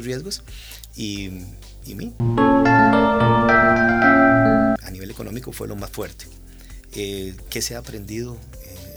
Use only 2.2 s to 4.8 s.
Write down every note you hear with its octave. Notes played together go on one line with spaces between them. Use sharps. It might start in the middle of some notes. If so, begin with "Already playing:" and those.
Already playing: A#2
C#4 A4 C#5
F5 A5
A3
A#4 D5
A#2 A#4 D5
E5 G5
A#2
G5
F5
C#4 E5 G5
A3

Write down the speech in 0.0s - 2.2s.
riesgos y, y